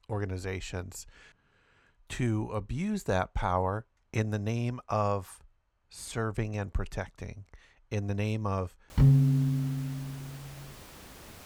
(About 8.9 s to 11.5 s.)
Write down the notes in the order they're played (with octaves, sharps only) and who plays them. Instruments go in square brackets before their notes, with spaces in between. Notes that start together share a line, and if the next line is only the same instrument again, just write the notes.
[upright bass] C#3 C4